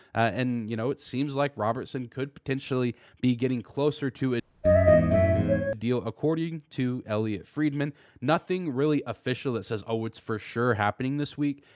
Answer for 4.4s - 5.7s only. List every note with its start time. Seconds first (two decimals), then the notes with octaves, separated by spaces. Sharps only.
4.65 F#2 D#5
4.75 E5
4.85 E2 G#2 D#5
5.11 F#2 A2 E5
5.35 E2 G#2
5.49 C#5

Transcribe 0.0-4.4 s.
Uh, and, you know, it seems like Robertson could potentially be getting closer to a